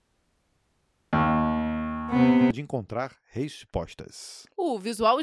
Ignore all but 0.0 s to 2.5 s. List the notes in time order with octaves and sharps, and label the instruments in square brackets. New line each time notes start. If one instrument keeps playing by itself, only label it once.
[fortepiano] D#2
[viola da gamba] C3 B3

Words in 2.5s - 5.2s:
de encontrar respostas. O Visual